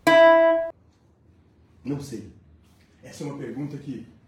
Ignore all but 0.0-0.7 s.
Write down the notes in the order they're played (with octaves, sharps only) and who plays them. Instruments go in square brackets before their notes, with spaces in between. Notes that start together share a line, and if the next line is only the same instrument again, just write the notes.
[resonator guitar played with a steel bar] E4